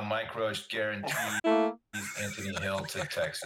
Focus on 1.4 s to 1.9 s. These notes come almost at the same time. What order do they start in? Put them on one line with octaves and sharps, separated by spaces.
E4 A3 A#3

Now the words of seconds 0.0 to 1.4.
Mike Roach guarantees